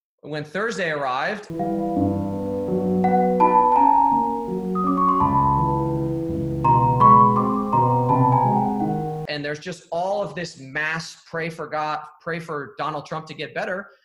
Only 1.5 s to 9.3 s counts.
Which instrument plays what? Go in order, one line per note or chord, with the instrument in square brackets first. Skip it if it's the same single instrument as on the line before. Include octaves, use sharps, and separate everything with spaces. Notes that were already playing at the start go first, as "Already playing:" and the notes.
Already playing: [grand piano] E3
[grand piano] G3 [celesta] F5
[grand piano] G2
B3
F#3
[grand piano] B3 [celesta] F#5
[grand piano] D#4 [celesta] A5 B5
[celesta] A5
[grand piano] C#4 [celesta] G#5 A#5
[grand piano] A#3
F#3
[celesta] D#6
[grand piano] C#4 [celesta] D6
[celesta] C#6
C6
[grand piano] C#2 [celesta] A5 B5
[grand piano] E3
E3
C#2
[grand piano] B2 [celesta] A#5 C6
[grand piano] G#3 [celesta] B5 C#6
[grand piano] C4 [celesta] C6 D6
[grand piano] B2 [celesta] A#5 C6
[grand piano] C3 [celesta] A5 B5
[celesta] G#5 A#5
[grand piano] G#3
[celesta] G5
F#5
[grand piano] D#3 [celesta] F#5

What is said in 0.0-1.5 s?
when Thursday arrived